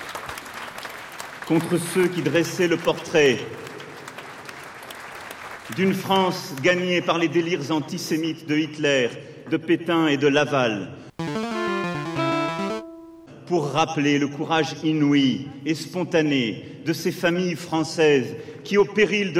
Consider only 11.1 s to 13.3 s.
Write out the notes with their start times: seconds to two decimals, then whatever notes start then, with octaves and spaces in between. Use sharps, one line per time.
11.19 E3
11.27 D3
11.35 A3
11.43 A#3
11.52 A3 F4
11.67 G3
11.84 F3
11.95 D3
12.05 E3
12.16 C#3 E4
12.32 D3
12.48 E3
12.59 G3
12.70 A3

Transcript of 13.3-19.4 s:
pour rappeler le courage inouï et spontané de ces familles françaises qui, au péril de